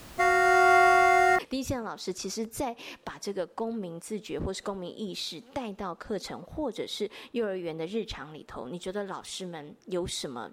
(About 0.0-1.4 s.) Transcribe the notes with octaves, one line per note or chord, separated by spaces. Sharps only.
F#4 F5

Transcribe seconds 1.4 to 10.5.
第一线的老师，其实在把这个公民自觉或是公民意识带到课程或者是幼儿园的日常里头，你觉得老师们有什么？